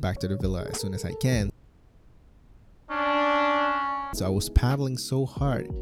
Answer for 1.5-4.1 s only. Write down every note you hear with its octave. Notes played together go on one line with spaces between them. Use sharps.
C#4 D4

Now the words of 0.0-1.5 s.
back to the villa as soon as I can.